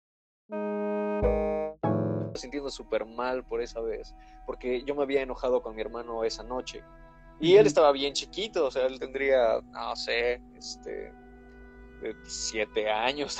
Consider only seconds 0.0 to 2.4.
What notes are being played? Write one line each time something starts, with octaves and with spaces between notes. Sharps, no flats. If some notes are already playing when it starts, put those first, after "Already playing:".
G#3 D#4
A1 D#3 B4 D5
E2 A2 D#3 F3 E5 G#5 C#6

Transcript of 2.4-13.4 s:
sintiendo súper mal por esa vez, porque yo me había enojado con mi hermano esa noche. Y él estaba bien chiquito, o sea, él tendría, no sé, este, siete años